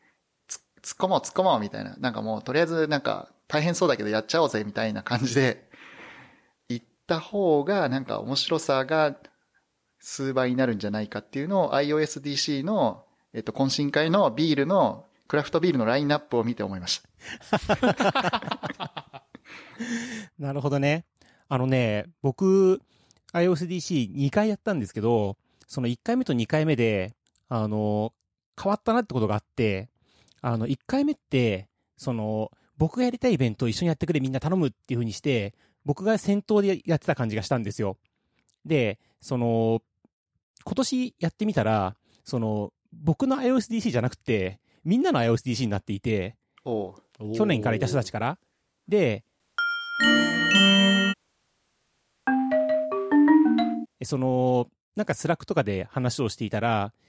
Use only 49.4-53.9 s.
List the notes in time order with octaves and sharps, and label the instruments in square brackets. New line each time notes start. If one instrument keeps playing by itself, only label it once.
[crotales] F6
[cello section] E3 A#3 D4 [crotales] A#6 F#7
[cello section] G3 A#3 [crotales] E7 G7
[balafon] C4
D#5
D#5
G4
D4
D#4
A#3
F5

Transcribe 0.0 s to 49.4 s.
つ突っ込もう突っ込もうみたいな。なんかもうとりあえずなんか大変そうだけどやっちゃおうぜみたいな感じで、行った方がなんか面白さが 数倍になるんじゃないかっていうのを iOSDC の、えっと、懇親会のビールの、クラフトビールのラインナップを見て思いました。なるほどね。あのね、僕、iOSDC2 回やったんですけど、その1回目と2回目で、あの、変わったなってことがあって、あの、1回目って、その、僕がやりたいイベントを一緒にやってくれみんな頼むっていう風にして、僕が先頭でやってた感じがしたんですよ。で、その、今年やってみたら、その、僕の iOSDC じゃなくて、みんなの iOSDC になっていて、去年からいた人たちから。で、